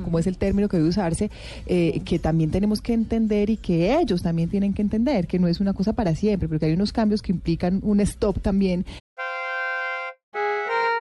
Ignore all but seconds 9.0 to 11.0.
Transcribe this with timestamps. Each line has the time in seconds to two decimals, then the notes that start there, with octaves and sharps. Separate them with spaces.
9.18 C5 F5 G5
10.35 G#4 E5 F#5
10.68 A#4 C5 G5 F6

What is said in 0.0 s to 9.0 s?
como es el término que debe usarse, eh, que también tenemos que entender y que ellos también tienen que entender, que no es una cosa para siempre, porque hay unos cambios que implican un stop también en,